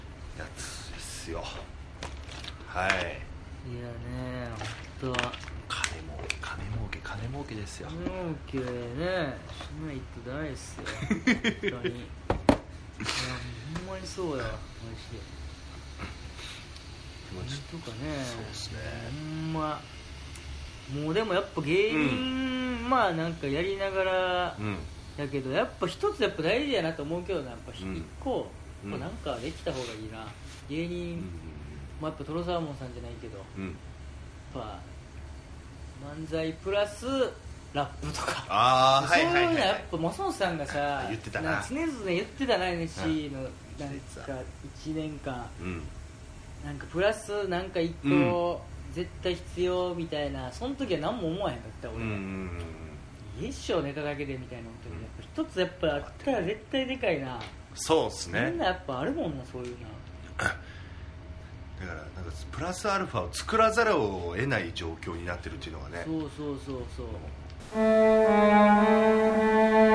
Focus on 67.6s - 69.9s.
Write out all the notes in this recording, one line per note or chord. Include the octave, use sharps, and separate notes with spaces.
A3
G#3
A3
A3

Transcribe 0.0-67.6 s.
やつですよ。はい。いやね本当は。金も金儲け金儲けですよ。金儲けねしないとダメですよ。本当に。いやほんまにそうやマジで気持ちとかね。そうっすね。ほんま。もうでもやっぱ芸人、まあなんかやりながらうんやけどやっぱ一つやっぱ大事やなと思うけどなやっぱ一うん。個、うん。なんかできた方がいいな。芸人、まあ、やっぱトロサーモンさんじゃないけどやっうんぱ漫才プラスラップとか。あそういうのやはいっぱマソンさんがさ言ってたな。常々言ってたな NSC のなんか 1年間。うん。なんかプラスなんか1個 絶対必要みたいなその時は何も思わへんかった俺は、うんうんいいっしょネタだけでみたいな思ったけどやっぱ一つやっぱあったら絶対でかいな、そうっすみんねなやっぱあるもんなそういうなだからなんかプラスアルファを作らざるを得ない状況になってるっていうのがね。そうそうそうそう。